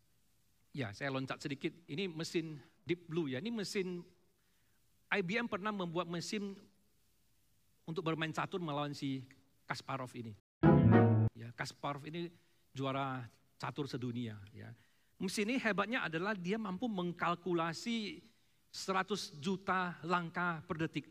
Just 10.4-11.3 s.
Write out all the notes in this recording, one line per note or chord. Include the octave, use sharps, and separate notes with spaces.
D#3 F3 G#3 B3 E4
C#3
A2
F#3 A#3 D#4 F#4